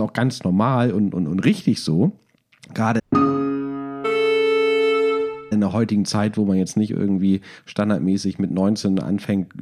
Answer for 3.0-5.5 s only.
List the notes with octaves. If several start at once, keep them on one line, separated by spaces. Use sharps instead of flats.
C#3 D#6
A4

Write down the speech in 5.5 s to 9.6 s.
in der heutigen Zeit, wo man jetzt nicht irgendwie standardmäßig mit 19 anfängt,